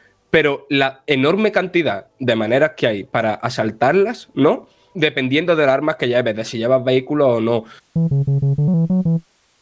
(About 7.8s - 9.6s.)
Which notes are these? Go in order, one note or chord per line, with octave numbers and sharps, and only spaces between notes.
E3
C#3
C#3
C#3
D3
F#3
E3
F#3
E3